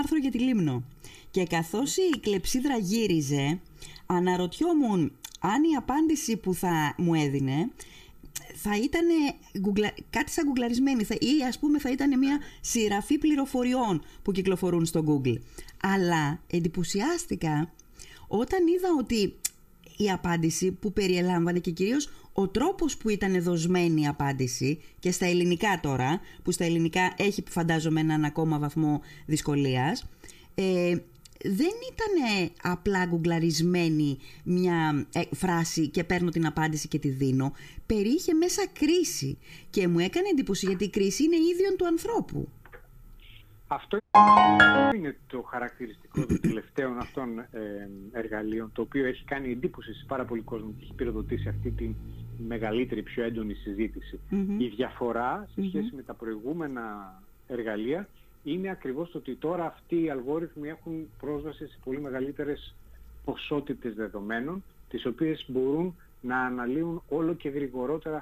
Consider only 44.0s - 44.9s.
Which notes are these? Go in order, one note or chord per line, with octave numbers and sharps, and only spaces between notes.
G#3 G#5 C6
C6
F#5 A#5
G#2
F6 G#6
C#4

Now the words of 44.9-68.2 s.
είναι το χαρακτηριστικό των τελευταίων αυτών ε, εργαλείων, το οποίο έχει κάνει εντύπωση σε πάρα πολύ κόσμο και έχει πυροδοτήσει αυτή τη μεγαλύτερη, πιο έντονη Η διαφορά σε σχεση με τα προηγούμενα εργαλεία είναι ακριβώς το ότι τώρα αυτοί οι αλγόριθμοι έχουν πρόσβαση σε πολύ μεγαλύτερες ποσότητες δεδομένων, τις οποίες μπορούν να αναλύουν όλο και γρηγορότερα